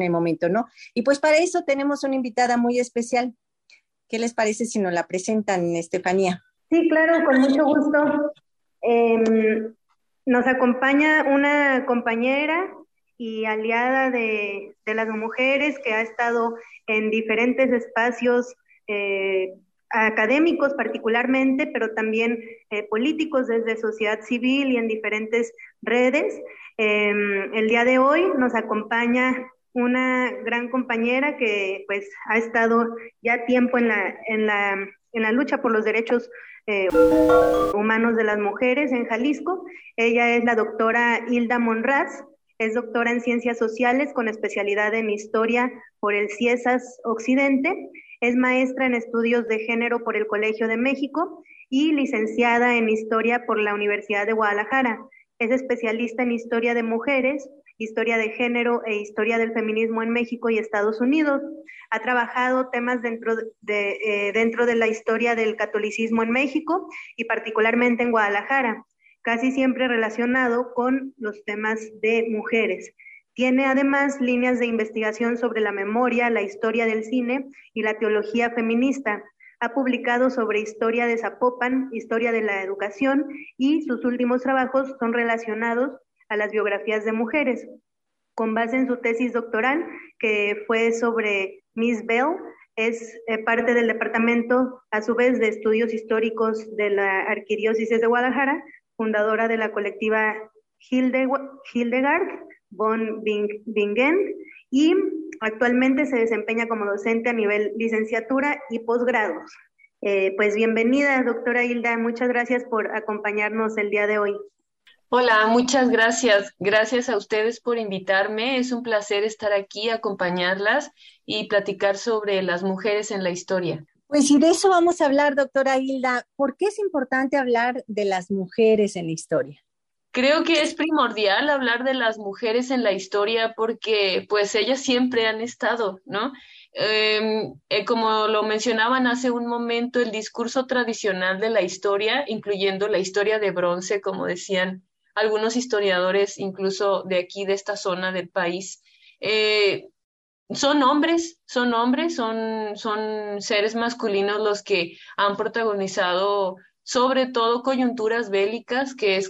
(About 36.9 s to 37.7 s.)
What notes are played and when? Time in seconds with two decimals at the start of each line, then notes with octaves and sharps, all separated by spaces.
36.92 D#4 B4
37.11 D#4 D#5
37.29 B4 E5 F5 G#5 C#6
37.42 C#5
37.54 G#4 D6